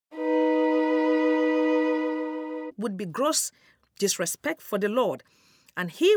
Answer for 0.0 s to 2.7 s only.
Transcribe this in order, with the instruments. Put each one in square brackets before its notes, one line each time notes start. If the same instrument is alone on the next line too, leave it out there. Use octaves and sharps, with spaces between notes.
[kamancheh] D#4 B4